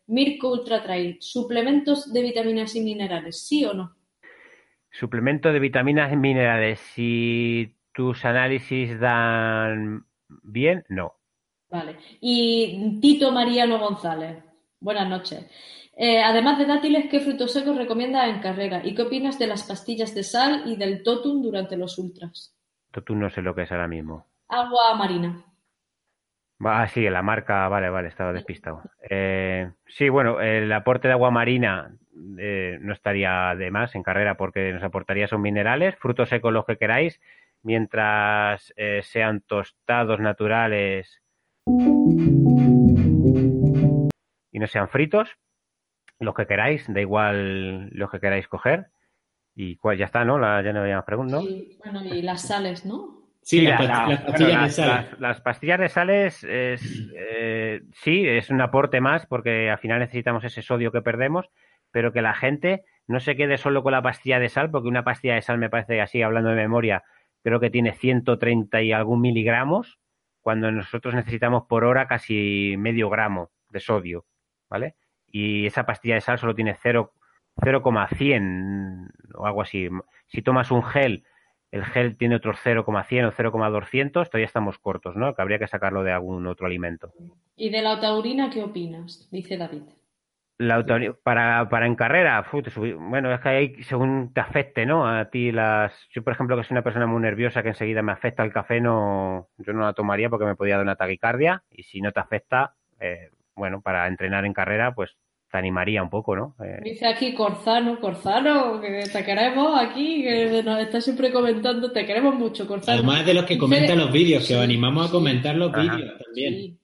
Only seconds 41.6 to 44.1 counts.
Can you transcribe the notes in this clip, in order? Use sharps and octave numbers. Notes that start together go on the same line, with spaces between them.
B3
D4
E3
C#3
B3
B2
F#1
D#3
C3
C3
D3
D3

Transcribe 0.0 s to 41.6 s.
Mirko Ultra Trail, ¿suplementos de vitaminas y minerales, sí o no? Suplemento de vitaminas y minerales, si tus análisis dan bien, no. Vale. Y Tito Mariano González, buenas noches. Eh, además de dátiles, ¿qué frutos secos recomiendas en carrera? ¿Y qué opinas de las pastillas de sal y del totum durante los ultras? Totum no sé lo que es ahora mismo. Agua marina. Ah, sí, la marca, vale, vale, estaba despistado. Eh, sí, bueno, el aporte de agua marina eh, no estaría de más en carrera porque nos aportaría son minerales, frutos secos los que queráis, mientras sean tostados naturales